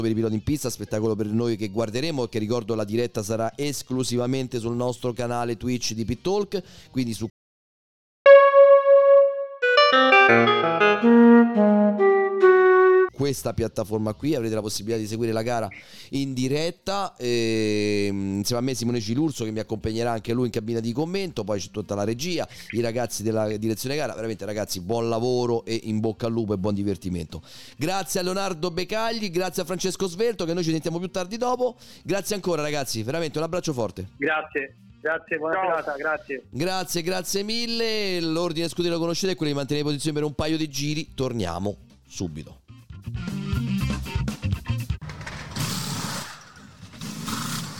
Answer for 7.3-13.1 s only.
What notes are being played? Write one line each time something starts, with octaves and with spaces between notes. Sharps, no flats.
C#5
B4
D5
C4
G4
A#2
G#4
E3
G#3
A#3
G#3
G4
F#4